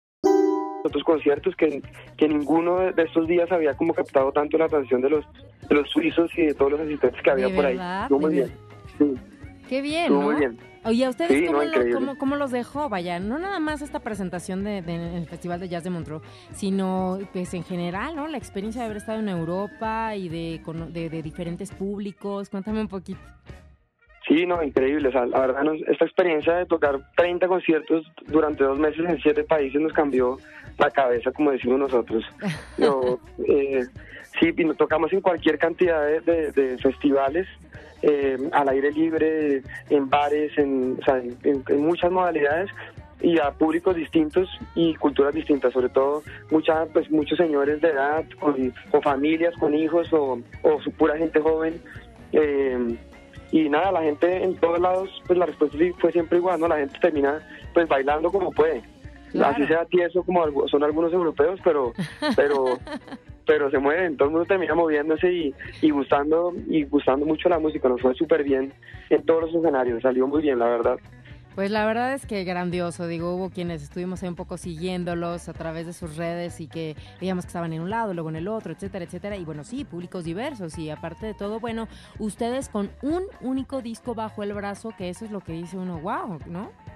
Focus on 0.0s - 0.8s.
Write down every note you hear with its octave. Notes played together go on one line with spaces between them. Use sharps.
D#4 F#4 G4 G5 B5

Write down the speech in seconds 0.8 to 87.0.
otros conciertos, que, que ninguno de estos días había como captado tanto la atención de los, de los suizos y de todos los asistentes que había por ahí. muy bien. Qué bien, ¿no? Muy bien. Oye, ¿a ustedes cómo, los dejó? Vaya, no nada más esta presentación de, el Festival de Jazz de Montreux, sino pues en general, ¿no? La experiencia de haber estado en Europa y de, de, diferentes públicos. Cuéntame un poquito. Sí, no, increíble. O sea, la verdad, esta experiencia de tocar 30 conciertos durante dos meses en siete países nos cambió la cabeza, como decimos nosotros. eh, sí, y nos tocamos en cualquier cantidad de festivales eh, al aire libre, en bares, en, en, muchas modalidades y a públicos distintos y culturas distintas, sobre todo mucha, pues, muchos señores de edad, con, familias, con hijos o, o su pura gente joven. Eh, y nada, la gente en todos lados, pues la respuesta fue siempre igual, ¿no? La gente termina pues bailando como puede. Así sea tieso como son algunos europeos, pero, pero pero se mueven, todo el mundo termina moviéndose y, y gustando y gustando mucho la música, nos fue súper bien en todos los escenarios, salió muy bien, la verdad. Pues la verdad es que grandioso, digo, hubo quienes estuvimos ahí un poco siguiéndolos a través de sus redes y que veíamos que estaban en un lado, luego en el otro, etcétera, etcétera, y bueno, sí, públicos diversos y aparte de todo, bueno, ustedes con un único disco bajo el brazo, que eso es lo que dice uno, wow, ¿no?